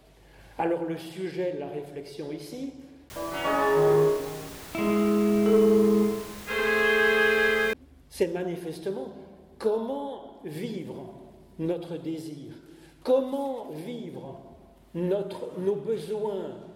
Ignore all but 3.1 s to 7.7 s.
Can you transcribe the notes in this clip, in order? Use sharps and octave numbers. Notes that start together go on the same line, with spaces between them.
E3 D5
F#3 C#4
G#3 C#4 D#5 G#5
A#5 B5 A6
D#3 D#4 F4 D#5
G4 A#4
G#3 E4
A4
A3 G#4 C5